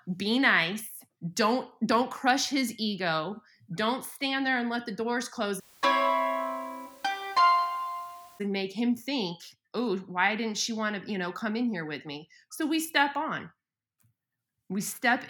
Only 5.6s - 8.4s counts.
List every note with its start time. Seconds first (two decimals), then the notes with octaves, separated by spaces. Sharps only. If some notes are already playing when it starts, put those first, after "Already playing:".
5.83 C4 E4 C#5
7.05 G4
7.37 F5 C6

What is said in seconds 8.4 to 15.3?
and make him think oh why didn't she want to you know come in here with me? So we step on. We step